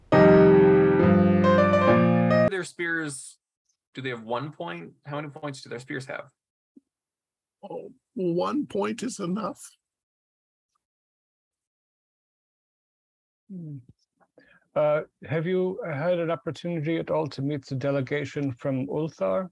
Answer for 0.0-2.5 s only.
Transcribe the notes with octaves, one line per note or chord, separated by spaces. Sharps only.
F2 C3 D#3 G3 D#5
G2 F3
C5
D5
D5
C5
A#2 F3 D5
D#5